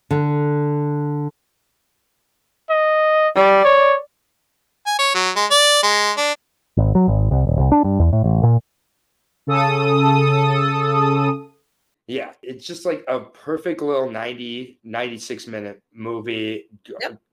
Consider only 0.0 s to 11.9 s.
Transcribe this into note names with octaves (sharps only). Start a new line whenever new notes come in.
D3
D#5
G3 D5
C#5
G#5
C#5
F#3
G#3
D5
G#3
D4
G#1
F#3
G#1
C2
D#1
C2
D4
G2
E2
A2
A1
A#2
C#3 A4 D#6